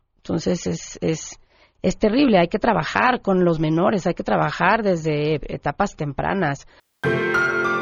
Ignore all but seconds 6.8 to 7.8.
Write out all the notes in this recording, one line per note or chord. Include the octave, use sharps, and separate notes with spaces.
C3 F3 A3 G6
F6
D6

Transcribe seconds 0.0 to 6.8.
Entonces es, es, es terrible, hay que trabajar con los menores, hay que trabajar desde etapas tempranas,